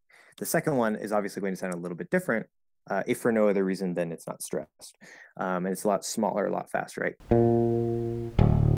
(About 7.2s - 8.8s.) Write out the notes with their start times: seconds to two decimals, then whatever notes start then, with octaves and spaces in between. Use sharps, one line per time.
7.31 A#2
8.39 D1